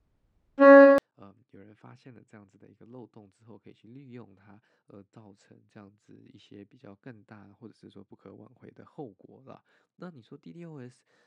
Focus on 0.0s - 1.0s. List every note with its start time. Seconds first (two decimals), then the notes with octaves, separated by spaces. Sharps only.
0.60 C#4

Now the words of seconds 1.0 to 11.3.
呃，有人发现了这样子的一个漏洞之后，可以去利用它，而造成这样子一些比较更大，或者是说不可挽回的后果了。那你说 DDoS，